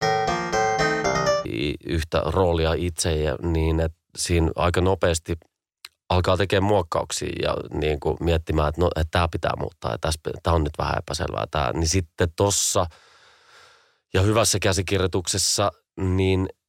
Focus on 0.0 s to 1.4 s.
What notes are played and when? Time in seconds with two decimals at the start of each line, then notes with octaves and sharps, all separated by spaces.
0.02 A2 A#4
0.28 F3 A#3
0.53 A2 C5
0.79 A3 C4 D#4
1.05 C2 F5
1.15 D#5
1.26 D5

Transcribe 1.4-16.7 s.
yhtä roolia itse, niin että siinä aika nopeasti alkaa tekemään muokkauksia ja niin kuin miettimään, että, no, että tämä pitää muuttaa ja tässä, tämä on nyt vähän epäselvää tämä. Niin sitten tossa ja hyvässä käsikirjoituksessa, niin